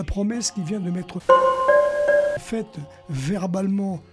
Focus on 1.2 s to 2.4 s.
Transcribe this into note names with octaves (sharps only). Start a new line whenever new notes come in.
C5 C6
D5
D5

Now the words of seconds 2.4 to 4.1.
faite verbalement